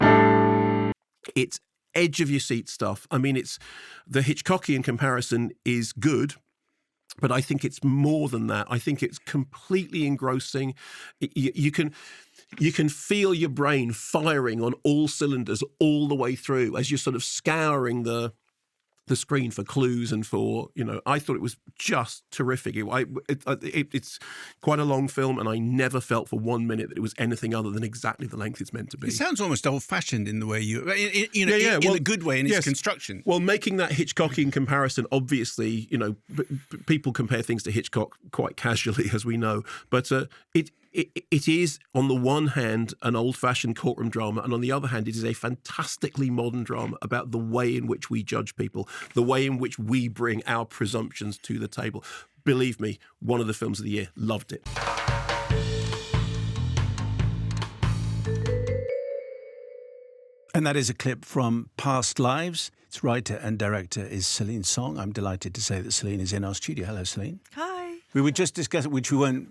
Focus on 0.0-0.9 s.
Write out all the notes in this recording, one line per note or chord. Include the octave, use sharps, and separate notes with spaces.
A2 G3 D4 A4